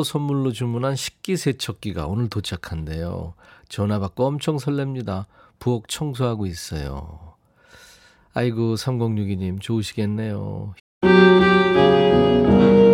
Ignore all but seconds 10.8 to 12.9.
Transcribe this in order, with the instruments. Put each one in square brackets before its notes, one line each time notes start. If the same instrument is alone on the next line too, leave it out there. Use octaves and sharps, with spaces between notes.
[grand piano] F#3 [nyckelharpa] G4
[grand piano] F#3 [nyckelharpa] G4
[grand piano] C#3 [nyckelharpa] G#4
[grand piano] E2
[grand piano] C2 [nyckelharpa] A#4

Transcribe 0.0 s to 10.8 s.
선물로 주문한 식기 세척기가 오늘 도착한대요. 전화 받고 엄청 설렙니다. 부엌 청소하고 있어요. 아이고, 3062님, 좋으시겠네요.